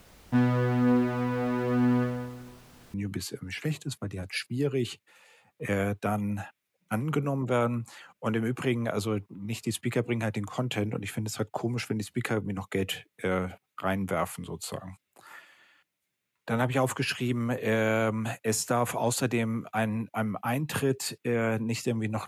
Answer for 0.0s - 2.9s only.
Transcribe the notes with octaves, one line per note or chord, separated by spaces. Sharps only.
B2 B3